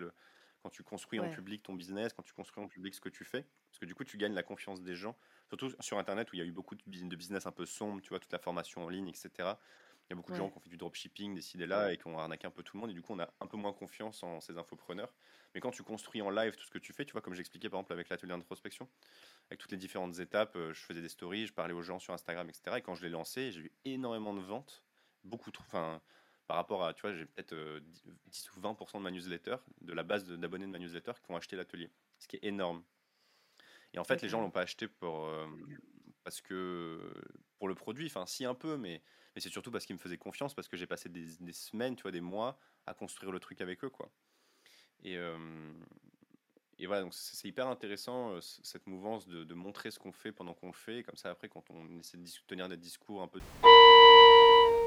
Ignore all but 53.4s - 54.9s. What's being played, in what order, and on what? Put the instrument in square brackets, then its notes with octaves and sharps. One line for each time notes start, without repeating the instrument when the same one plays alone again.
[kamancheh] A#4 [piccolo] B5